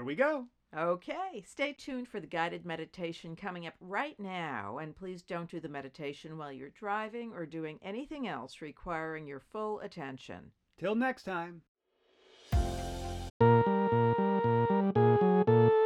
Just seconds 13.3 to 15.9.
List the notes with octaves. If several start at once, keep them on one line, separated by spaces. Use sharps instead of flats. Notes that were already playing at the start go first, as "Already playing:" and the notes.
A#2 A#4
G3
A#2
G3
A#2
G3
A#2 G#4
F#3
A#2 A4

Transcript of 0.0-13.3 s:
we go. Okay, stay tuned for the guided meditation coming up right now. And please don't do the meditation while you're driving or doing anything else requiring your full attention. Till next time.